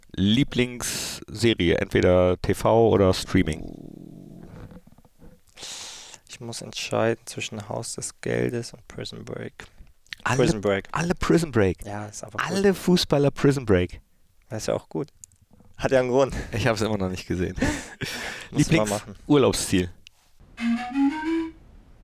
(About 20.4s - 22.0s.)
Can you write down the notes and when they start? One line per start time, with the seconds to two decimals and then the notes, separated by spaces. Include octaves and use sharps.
20.59 A#3
20.76 B3
20.92 C#4
21.09 D#4
21.25 E4